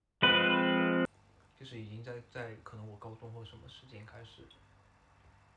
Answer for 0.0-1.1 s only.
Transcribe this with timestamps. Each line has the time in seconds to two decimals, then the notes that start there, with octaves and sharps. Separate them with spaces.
0.22 F3 G#3 C4 B4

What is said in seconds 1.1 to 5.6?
就是已经在在可能我高中或什么时间开始，